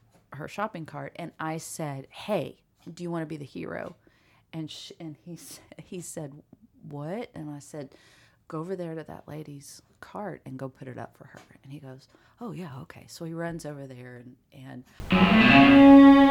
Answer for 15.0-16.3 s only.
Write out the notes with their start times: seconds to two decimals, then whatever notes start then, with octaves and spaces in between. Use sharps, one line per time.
15.12 F#2
15.21 G2
15.31 A2
15.40 B2
15.50 C#3 C#4
15.63 B2